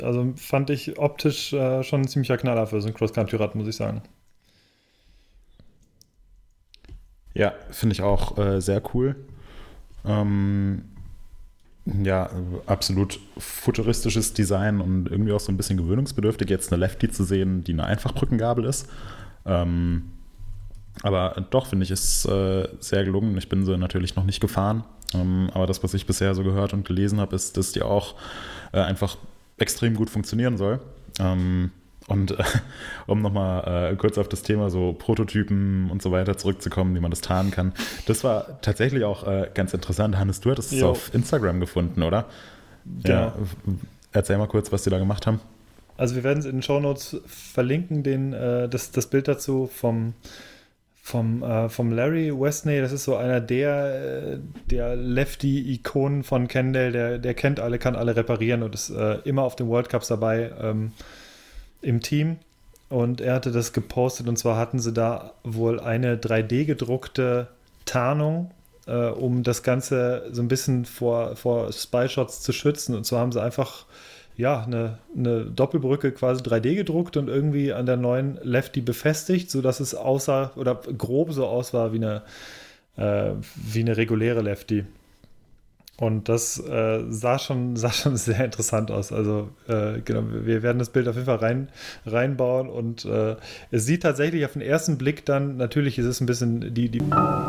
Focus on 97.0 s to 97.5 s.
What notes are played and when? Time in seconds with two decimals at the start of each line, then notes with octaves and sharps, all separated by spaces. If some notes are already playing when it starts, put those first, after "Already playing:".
Already playing: D3 F#3
97.12 E6
97.17 F#3 D#6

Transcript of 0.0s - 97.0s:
Also fand ich optisch äh, schon ein ziemlicher Knaller für so ein Cross-Country-Rad, muss ich sagen. Ja, finde ich auch äh, sehr cool. Ähm, ja, absolut futuristisches Design und irgendwie auch so ein bisschen gewöhnungsbedürftig, jetzt eine Lefty zu sehen, die eine Einfachbrückengabel ist. Ähm, aber doch, finde ich, ist äh, sehr gelungen. Ich bin sie natürlich noch nicht gefahren. Ähm, aber das, was ich bisher so gehört und gelesen habe, ist, dass die auch äh, einfach extrem gut funktionieren soll. Ähm, und äh, um nochmal äh, kurz auf das Thema so Prototypen und so weiter zurückzukommen, wie man das tarnen kann. Das war tatsächlich auch äh, ganz interessant. Hannes, du hattest es auf Instagram gefunden, oder? Genau. Ja. Erzähl mal kurz, was die da gemacht haben. Also wir werden es in den Show Notes verlinken, den, äh, das, das Bild dazu vom, vom, äh, vom Larry Westney. Das ist so einer der, äh, der Lefty-Ikonen von Kendall. Der, der kennt alle, kann alle reparieren und ist äh, immer auf den World Cups dabei ähm, im Team. Und er hatte das gepostet und zwar hatten sie da wohl eine 3D gedruckte Tarnung, äh, um das Ganze so ein bisschen vor, vor Spy-Shots zu schützen. Und zwar haben sie einfach ja, eine, eine Doppelbrücke quasi 3D gedruckt und irgendwie an der neuen Lefty befestigt, sodass es aussah oder grob so aussah wie eine, äh, wie eine reguläre Lefty. Und das äh, sah, schon, sah schon sehr interessant aus. Also, äh, genau, wir werden das Bild auf jeden Fall rein, reinbauen und äh, es sieht tatsächlich auf den ersten Blick dann, natürlich ist es ein bisschen, die, die